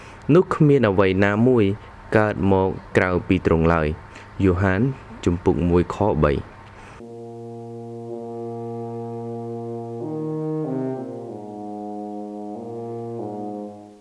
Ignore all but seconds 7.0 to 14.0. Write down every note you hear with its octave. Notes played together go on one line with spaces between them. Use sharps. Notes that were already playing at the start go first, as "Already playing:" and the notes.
Already playing: A#2
A#2
D#3
C3
A#2
G#2
A#2
G#2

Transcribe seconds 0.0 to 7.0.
នោះគ្មានអ្វីណាមួយកើតមកក្រៅពីទ្រង់ឡើយយ៉ូហាន ជំពូក1ខ3